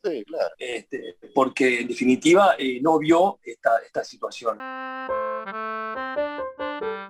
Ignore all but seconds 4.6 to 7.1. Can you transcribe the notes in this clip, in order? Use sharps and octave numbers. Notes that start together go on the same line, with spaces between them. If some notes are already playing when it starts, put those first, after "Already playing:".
Already playing: C4
A3 C5
G3
A3
C4 C5
D4 D5
C5
D4 C5
G3 A4